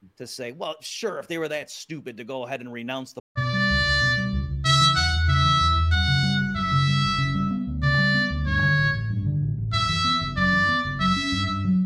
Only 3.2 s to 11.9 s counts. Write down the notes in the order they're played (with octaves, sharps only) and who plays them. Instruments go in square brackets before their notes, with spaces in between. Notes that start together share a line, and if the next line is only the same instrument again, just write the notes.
[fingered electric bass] B2 [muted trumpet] D5
[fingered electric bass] G3
C#2
C#2
B2
G3
C#2
C#2
[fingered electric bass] C#3 [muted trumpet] E5
[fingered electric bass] E3
[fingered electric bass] E2 [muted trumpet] F#5
[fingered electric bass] E2
[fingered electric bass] C#3 [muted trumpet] E5
[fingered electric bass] E3
E2
E2
[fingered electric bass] F#2 [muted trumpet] F#5
[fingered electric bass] C#3
G3
F#1
[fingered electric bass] F#2 [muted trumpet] E5
[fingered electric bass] C#3
G3
F#1
C#3
G3
B3
D2
[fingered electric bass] C#3 [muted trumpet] D5
[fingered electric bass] G3
B3
D2
[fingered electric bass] G2 [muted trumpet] C#5
[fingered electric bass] D3
A1
A1
G2
D3
A1
A1
[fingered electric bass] F#2 [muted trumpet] E5
[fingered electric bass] E3
B3
F#1
[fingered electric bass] F#2 [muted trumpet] D5
[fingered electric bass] E3
B3
F#1
[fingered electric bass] F#3 [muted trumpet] E5
[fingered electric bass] C#4
G2
G2
F#3